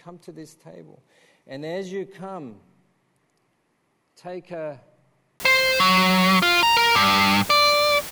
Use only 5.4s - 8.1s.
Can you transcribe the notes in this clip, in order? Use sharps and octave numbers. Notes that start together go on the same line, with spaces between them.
C5
F#3
F4
A#5
A#4
G2
D5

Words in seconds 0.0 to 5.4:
Come to this table. And as you come, take, a,